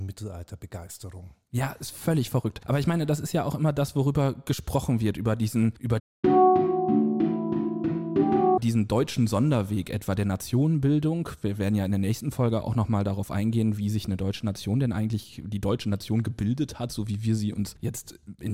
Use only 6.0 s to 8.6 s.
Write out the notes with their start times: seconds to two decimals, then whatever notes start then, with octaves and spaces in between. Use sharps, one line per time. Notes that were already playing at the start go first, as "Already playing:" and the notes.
6.24 A3 D4 F#4
6.56 E3 F4
6.88 A3 D4
7.20 E3 E4
7.52 A3 D4 F4
7.84 E3 E4
8.16 A3 D4 G4
8.32 F#4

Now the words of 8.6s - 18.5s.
diesen deutschen Sonderweg etwa der Nationenbildung. Wir werden ja in der nächsten Folge auch nochmal darauf eingehen, wie sich eine deutsche Nation denn eigentlich, die deutsche Nation gebildet hat, so wie wir sie uns jetzt in